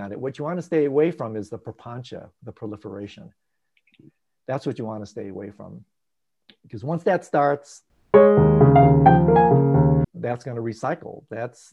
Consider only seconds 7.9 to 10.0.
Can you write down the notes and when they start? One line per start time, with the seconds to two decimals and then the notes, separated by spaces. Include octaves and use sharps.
8.14 G#3 C#5
8.37 D#2
8.61 C#3
8.76 F5
8.82 D#2
9.06 F3 G5
9.28 A#3
9.36 G#5
9.51 C#3
9.74 D#2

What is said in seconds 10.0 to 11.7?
that's going to recycle. That's